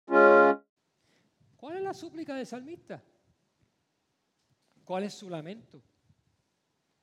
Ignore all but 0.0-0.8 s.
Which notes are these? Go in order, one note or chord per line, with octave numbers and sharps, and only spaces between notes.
G#3 C#4 F4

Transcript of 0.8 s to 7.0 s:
¿Cuál es la súplica del salmista? ¿Cuál es su lamento?